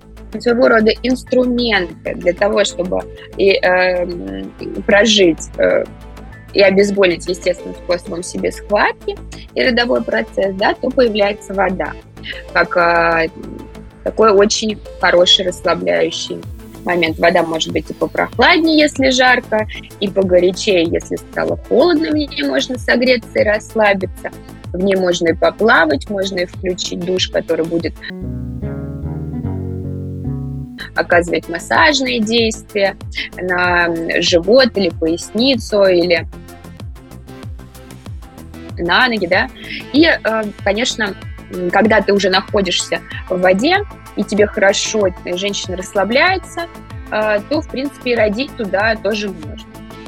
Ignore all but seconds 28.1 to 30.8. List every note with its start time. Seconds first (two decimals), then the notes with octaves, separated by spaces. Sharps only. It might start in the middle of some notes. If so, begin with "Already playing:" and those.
Already playing: F#3
28.21 C#2 B2
28.62 D#2 C#3 G#3
29.02 D#2 C#3
29.33 B3
29.43 F#2 C#3 A#3
29.84 F#2 C#3
30.24 C#2 C#3 B3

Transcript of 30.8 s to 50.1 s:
оказывать массажные действия на живот или поясницу, или на ноги, да. И, э, конечно, когда ты уже находишься в воде, и тебе хорошо, женщина расслабляется, то, в принципе, и родить туда тоже можно.